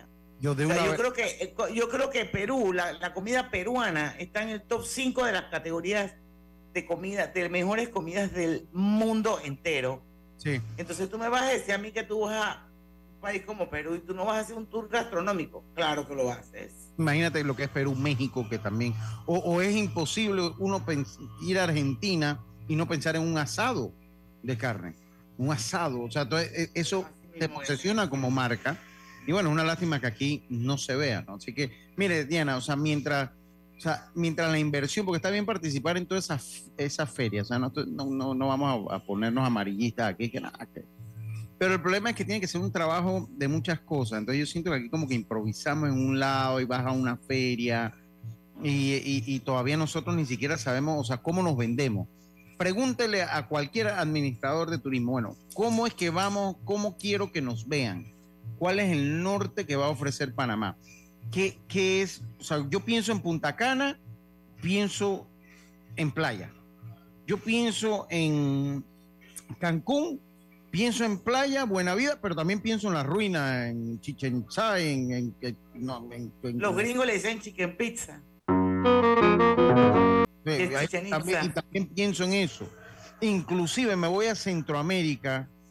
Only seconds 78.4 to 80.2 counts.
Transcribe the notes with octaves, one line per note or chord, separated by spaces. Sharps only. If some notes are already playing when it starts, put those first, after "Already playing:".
F#2
B3
A#3
A#3
F2 G#3
A#3
F2 B3
B2
B3
G#2
F#2 A#3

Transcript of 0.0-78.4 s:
Yo de O sea, una yo vez- creo que eh, yo creo que Perú, la, la comida peruana está en el top 5 de las categorías de comida, de mejores comidas del mundo entero. Sí. Entonces tú me vas a decir a mí que tú vas a un país como Perú y tú no vas a hacer un tour gastronómico. Claro que lo haces. Imagínate lo que es Perú, México, que también. O, o es imposible uno ir a Argentina y no pensar en un asado de carne. Un asado. O sea, entonces, eh, eso te posesiona como marca. Y bueno, una lástima que aquí no se vea, ¿no? Así que, mire, Diana, o sea, mientras, o sea, mientras la inversión, porque está bien participar en todas esas, esas ferias, o sea, no, no, no, no vamos a, ponernos amarillistas aquí, que nada, pero el problema es que tiene que ser un trabajo de muchas cosas. Entonces yo siento que aquí como que improvisamos en un lado y vas a una feria y- y todavía nosotros ni siquiera sabemos, o sea, cómo nos vendemos. Pregúntele a cualquier administrador de turismo, bueno, ¿cómo es que vamos? ¿Cómo quiero que nos vean? ¿Cuál es el norte que va a ofrecer Panamá? ¿Qué, qué es? O sea, yo pienso en Punta Cana, pienso en playa. Yo pienso en Cancún, pienso en playa, buena vida, pero también pienso en la ruina, en Chichen Itza, en, en- en- no, en- en- Los gringos le dicen chicken pizza.